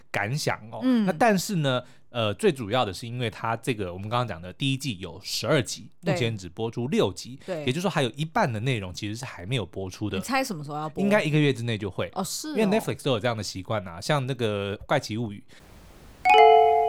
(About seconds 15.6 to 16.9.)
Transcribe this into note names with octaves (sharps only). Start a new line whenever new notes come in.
A4 F5 F#5 G#5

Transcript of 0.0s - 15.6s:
感想哦。嗯，那但是呢。呃，最主要的是因为它这个我们刚刚讲的第一季有十二集，目前只播出六集，对，也就是说还有一半的内容其实是还没有播出的。你猜什么时候要播？应该一个月之内就会哦，是哦，因为 Netflix 都有这样的习惯啊，像那个《怪奇物语》